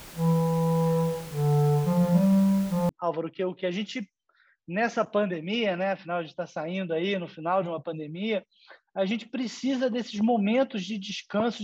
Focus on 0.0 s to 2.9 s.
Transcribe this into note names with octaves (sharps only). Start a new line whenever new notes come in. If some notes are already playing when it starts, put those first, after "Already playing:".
E3
D3
F3
F3
G3
F3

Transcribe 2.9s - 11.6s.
Álvaro, que o que a gente, nessa pandemia, né, afinal, a gente está saindo aí no final de uma pandemia, a gente precisa desses momentos de descanso